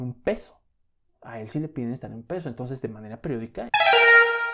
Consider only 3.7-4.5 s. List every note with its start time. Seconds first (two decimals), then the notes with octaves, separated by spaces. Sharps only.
3.74 G#5
3.80 E5
3.87 G5
3.93 A#4